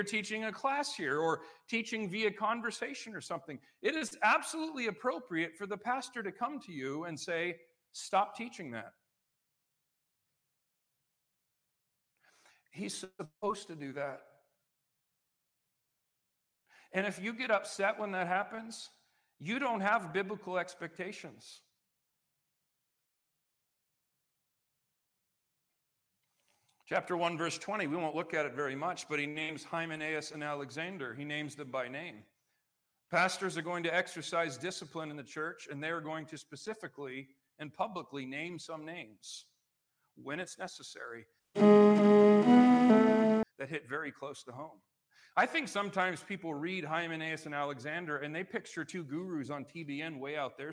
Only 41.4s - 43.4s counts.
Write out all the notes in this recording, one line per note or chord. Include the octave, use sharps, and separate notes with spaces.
G#3
G#3
B3
A3